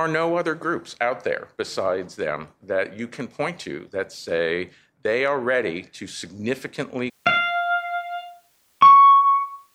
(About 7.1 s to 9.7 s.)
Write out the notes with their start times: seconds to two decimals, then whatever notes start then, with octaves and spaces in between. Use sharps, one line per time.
7.27 F5
8.82 C#6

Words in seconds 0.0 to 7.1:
are no other groups out there besides them that you can point to that say they are ready to significantly